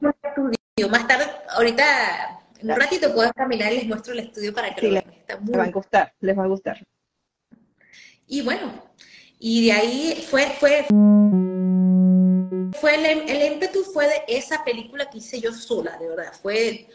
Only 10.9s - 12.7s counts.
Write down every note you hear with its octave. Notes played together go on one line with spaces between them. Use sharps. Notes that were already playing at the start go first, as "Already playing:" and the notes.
Already playing: G#3
F#3
F#3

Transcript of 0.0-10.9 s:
un estudio. Más tarde, ahorita, en un ratito puedo caminar y les muestro el estudio para que lo vean. Les va a gustar, les va a gustar. Y bueno, y de ahí fue, fue,